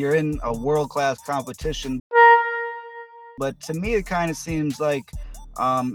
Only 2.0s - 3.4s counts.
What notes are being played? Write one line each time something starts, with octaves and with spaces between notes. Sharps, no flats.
A#4